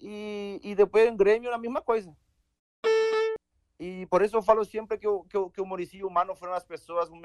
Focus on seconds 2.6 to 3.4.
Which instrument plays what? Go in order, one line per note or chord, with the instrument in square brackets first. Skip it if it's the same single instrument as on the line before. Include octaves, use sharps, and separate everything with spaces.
[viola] A4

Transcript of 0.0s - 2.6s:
E, e depois em Grêmio a mesma coisa.